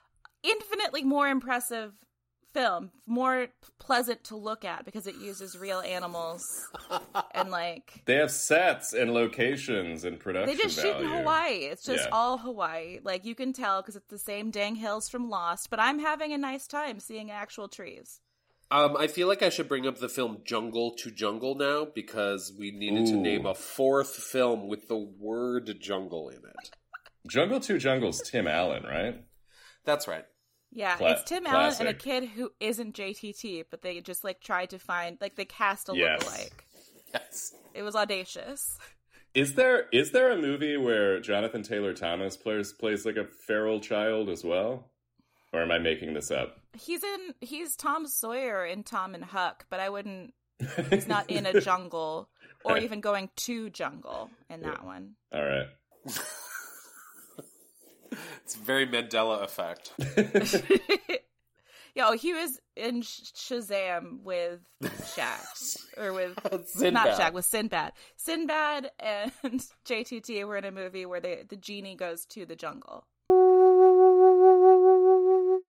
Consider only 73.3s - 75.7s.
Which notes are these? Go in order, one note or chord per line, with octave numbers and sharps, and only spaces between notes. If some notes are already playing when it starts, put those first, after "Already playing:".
Already playing: F#4